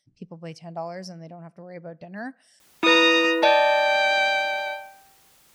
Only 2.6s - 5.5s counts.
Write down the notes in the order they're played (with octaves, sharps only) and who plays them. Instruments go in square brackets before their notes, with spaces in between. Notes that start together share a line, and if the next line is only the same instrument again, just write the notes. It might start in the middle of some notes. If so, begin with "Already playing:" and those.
[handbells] E4 B4 [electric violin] A#5 D#6
[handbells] D5 D#5 A5 [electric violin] G5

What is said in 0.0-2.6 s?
people pay ten dollars and they don't have to worry about dinner